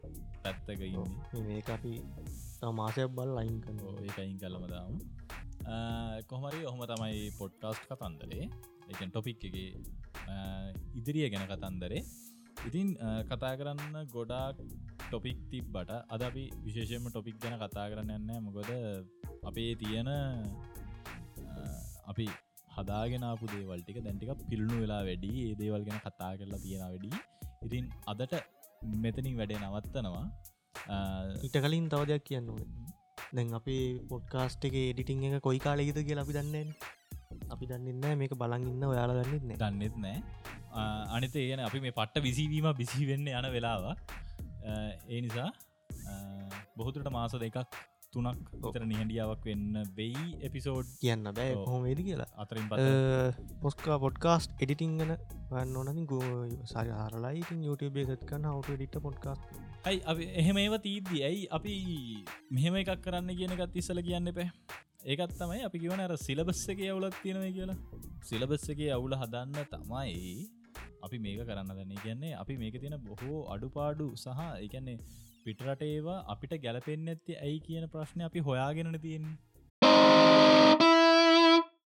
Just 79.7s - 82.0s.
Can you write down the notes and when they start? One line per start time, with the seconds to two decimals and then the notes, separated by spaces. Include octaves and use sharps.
79.83 C4 D#4
80.81 E4